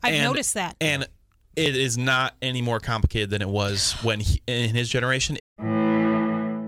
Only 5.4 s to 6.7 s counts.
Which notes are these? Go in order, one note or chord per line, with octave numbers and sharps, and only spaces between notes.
A2 E3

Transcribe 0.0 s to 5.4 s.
I've And- noticed that. And it is not any more complicated than it was when he, in his generation.